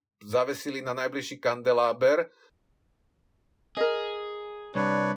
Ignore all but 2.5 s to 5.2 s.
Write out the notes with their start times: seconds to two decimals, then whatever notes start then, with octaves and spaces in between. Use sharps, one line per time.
3.77 G#4 A#4 D#5
4.75 C2 D4 B4 C#5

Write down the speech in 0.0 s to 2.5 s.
zavesili na najbližší kandeláber,